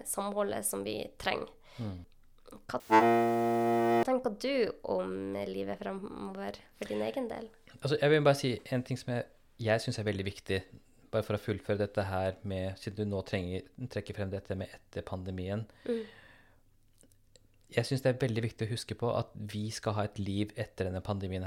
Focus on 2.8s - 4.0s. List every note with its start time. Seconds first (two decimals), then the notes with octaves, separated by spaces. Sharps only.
2.91 A2
3.00 A#2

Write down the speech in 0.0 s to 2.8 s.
samholdet som vi trenger. Mm. Hva